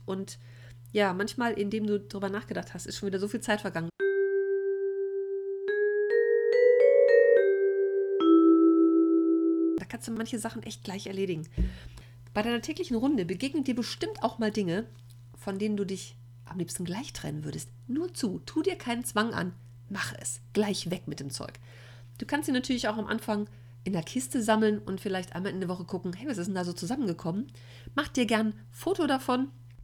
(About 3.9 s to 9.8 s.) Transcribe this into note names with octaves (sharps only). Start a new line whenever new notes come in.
G4
G#4
A#4
B4
C#5
A#4
G4
E4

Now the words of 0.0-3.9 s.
Und ja, manchmal, indem du darüber nachgedacht hast, ist schon wieder so viel Zeit vergangen.